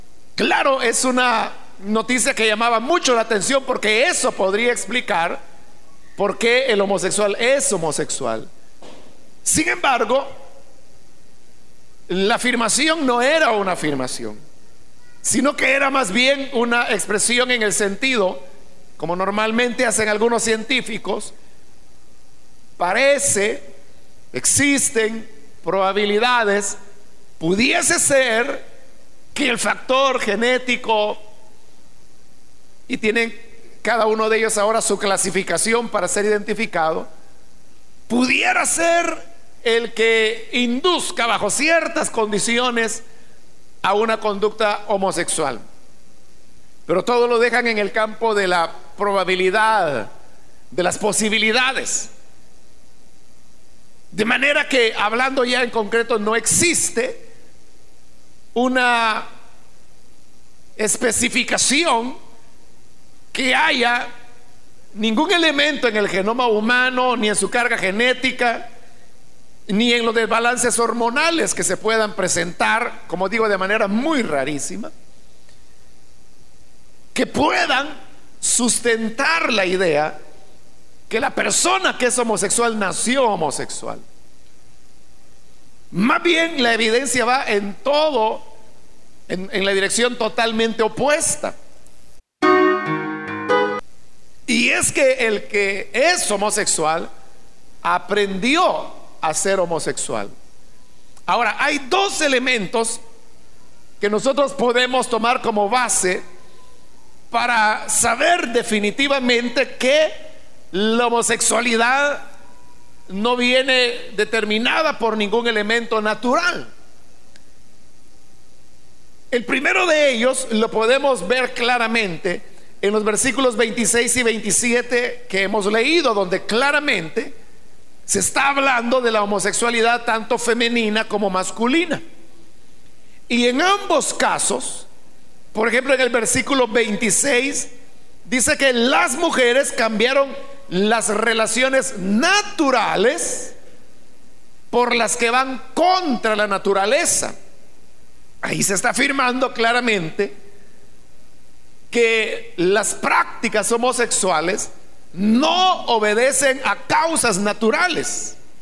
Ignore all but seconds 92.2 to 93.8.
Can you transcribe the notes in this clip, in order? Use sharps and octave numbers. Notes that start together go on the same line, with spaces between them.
G#2 D#4 F#4
D#3
G#2
G#4 B4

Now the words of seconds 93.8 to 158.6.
Y es que el que es homosexual aprendió a ser homosexual. Ahora, hay dos elementos que nosotros podemos tomar como base para saber definitivamente que la homosexualidad no viene determinada por ningún elemento natural. El primero de ellos lo podemos ver claramente en los versículos 26 y 27 que hemos leído, donde claramente se está hablando de la homosexualidad tanto femenina como masculina. Y en ambos casos, por ejemplo en el versículo 26, dice que las mujeres cambiaron las relaciones naturales por las que van contra la naturaleza. Ahí se está afirmando claramente que las prácticas homosexuales no obedecen a causas naturales,